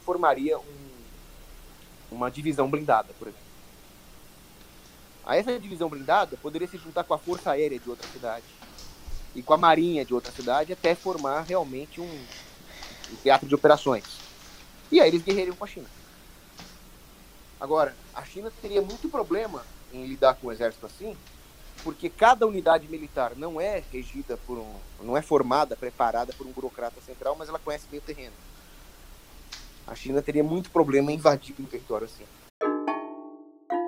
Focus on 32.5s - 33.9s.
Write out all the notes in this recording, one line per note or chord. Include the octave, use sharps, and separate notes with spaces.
D4 D#4 F#4 G#4 A#4 D#5
D#4 E4 E5 G5 A5 C#6
D#4 F4 F5